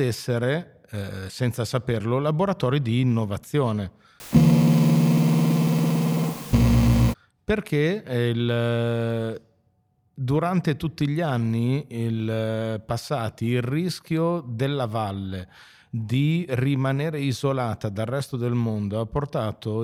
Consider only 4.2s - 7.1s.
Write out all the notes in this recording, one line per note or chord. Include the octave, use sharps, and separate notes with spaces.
D3 E3 A#3
B1 A#2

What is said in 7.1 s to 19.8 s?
perché il, durante tutti gli anni il, passati il rischio della valle di rimanere isolata dal resto del mondo ha portato